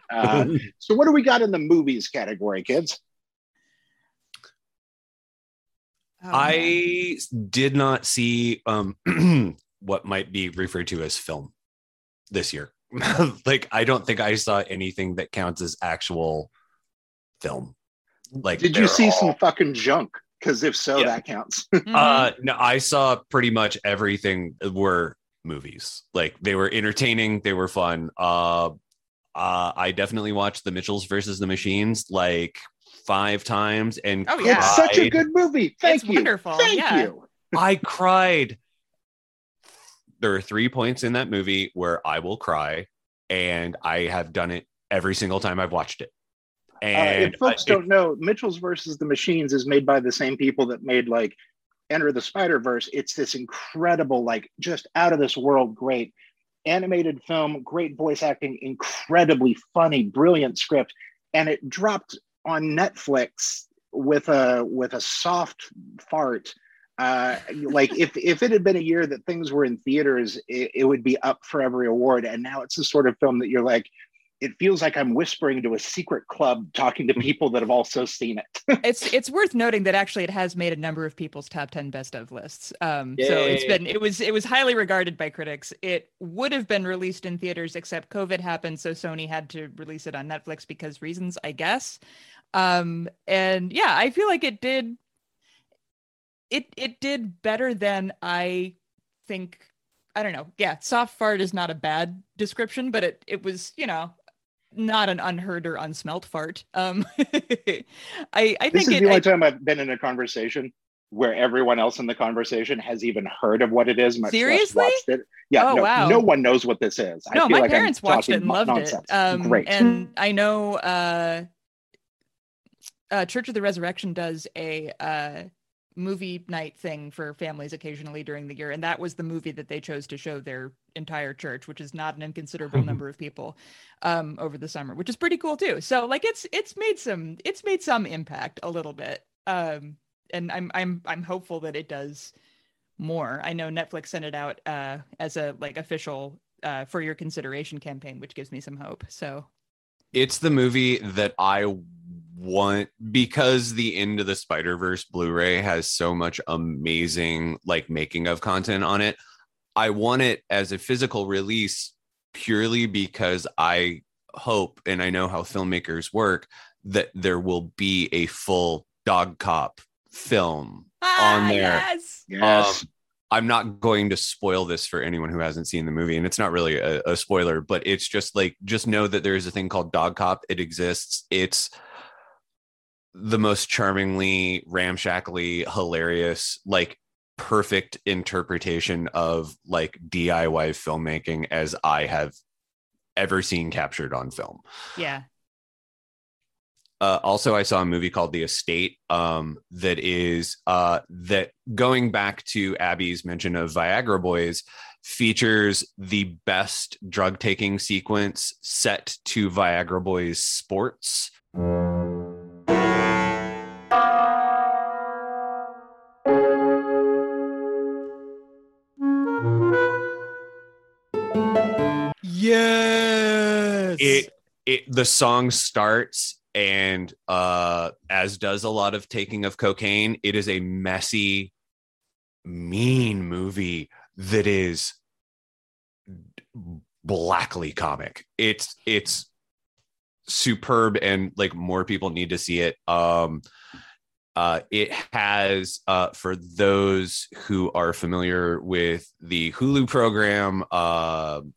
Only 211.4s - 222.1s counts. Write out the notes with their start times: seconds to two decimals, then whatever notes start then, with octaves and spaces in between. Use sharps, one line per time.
211.56 F2
212.68 D#1 A2 F#3 C4 E4 F#4 A#4
213.91 A#3 B3
216.25 C#4 G#4
219.00 C#4
219.26 A#4
219.40 A#2
219.60 F4
219.71 B4
221.14 A4
221.34 A3
221.55 E5
221.78 D3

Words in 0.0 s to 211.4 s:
Uh, so what do we got in the movies category, kids? Oh, I did not see um what might be referred to as film this year. like I don't think I saw anything that counts as actual film. Like Did you see all... some fucking junk? Because if so, yeah. that counts. uh mm-hmm. no, I saw pretty much everything were movies. Like they were entertaining, they were fun. Uh uh I definitely watched the Mitchells versus the Machines like five times and oh, yeah. it's such a good movie. Thank it's you. Wonderful. Thank yeah. you. I cried there are three points in that movie where I will cry, and I have done it every single time I've watched it. And uh, if folks I, don't it, know, Mitchell's versus the Machines is made by the same people that made like Into the Spider Verse. It's this incredible, like just out of this world, great animated film, great voice acting, incredibly funny, brilliant script, and it dropped on Netflix with a with a soft fart uh, like if if it had been a year that things were in theaters, it, it, would be up for every award. And now it's the sort of film that you're like, it feels like I'm whispering to a secret club, talking to mm. people that have also seen it. it's it's worth noting that actually it has made a number of people's top ten best of lists. Um, so it's been it was it was highly regarded by critics. It would have been released in theaters, except COVID happened, so Sony had to release it on Netflix because reasons, I guess. Um, and yeah, I feel like it did it it did better than I think. I don't know. Yeah, soft fart is not a bad description, but it it was you know not an unheard or unsmelt fart. Um, I I this think is it, the only I, time I've been in a conversation where everyone else in the conversation has even heard of what it is, much Seriously? watched it. Yeah, oh, no, wow. no one knows what this is. No, my like parents I'm watched it and loved nonsense. it. Um, Great. And I know uh, uh, Church of the Resurrection does a uh, movie night thing for families occasionally during the year and that was the movie that they chose to show their entire church which is not an inconsiderable number of people um over the summer which is pretty cool too. So like it's it's made some it's made some impact a little bit um and i'm i'm i'm hopeful that it does more. I know netflix sent it out uh as a like official uh for your consideration campaign which gives me some hope so. It's the movie that i want because the end of the Spider Verse Blu-ray has so much amazing like making of content on it. I want it as a physical release purely because I hope and I know how filmmakers work that there will be a full dog cop film Ah, on there. Yes. Yes. Um, I'm not going to spoil this for anyone who hasn't seen the movie, and it's not really a, a spoiler, but it's just like just know that there is a thing called Dog Cop. It exists. It's the most charmingly, ramshackly, hilarious, like perfect interpretation of like DIY filmmaking as I have ever seen captured on film. Yeah. Uh, also, I saw a movie called The Estate um, that is uh, that going back to Abby's mention of Viagra Boys features the best drug taking sequence set to Viagra Boys sports.